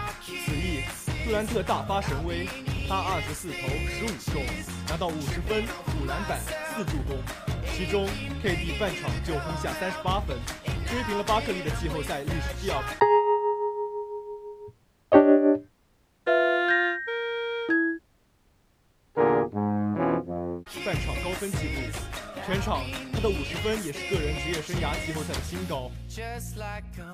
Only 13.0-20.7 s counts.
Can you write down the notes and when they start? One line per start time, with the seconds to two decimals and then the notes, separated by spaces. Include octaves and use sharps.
13.01 G#4 A#5
15.12 D4 G4 C#5 D#5
16.27 F4 B4 E5
16.68 G6 A#6
17.08 A#4
17.69 E4 G#6
19.17 E2 A#2 D3 G4 G#4 A#4
19.53 G#2
19.96 F2 B2 E3 F3 C#4
20.26 F2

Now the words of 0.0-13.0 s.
此役，杜兰特大发神威，他二十四投十五中，拿到五十分、五篮板、四助攻，其中 KD 半场就轰下三十八分。追平了巴克利的季后赛历史第二